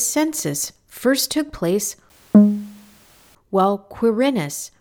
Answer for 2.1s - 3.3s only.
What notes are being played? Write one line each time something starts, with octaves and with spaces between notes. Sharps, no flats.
G#3